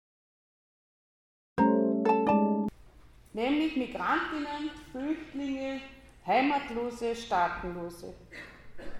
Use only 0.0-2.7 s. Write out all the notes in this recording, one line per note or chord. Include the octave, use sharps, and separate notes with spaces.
G3 A3 C#4 C5 A#5
A4 A5
G#3 D#4 D5 A5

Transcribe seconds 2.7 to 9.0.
nämlich Migrantinnen, Flüchtlinge, Heimatlose, Staatenlose.